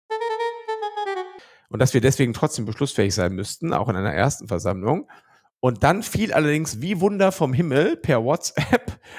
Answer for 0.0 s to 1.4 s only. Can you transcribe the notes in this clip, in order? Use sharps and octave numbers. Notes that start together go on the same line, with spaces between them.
A4
A#4
A4
A#4
A4
G#4
G#4
G4
F#4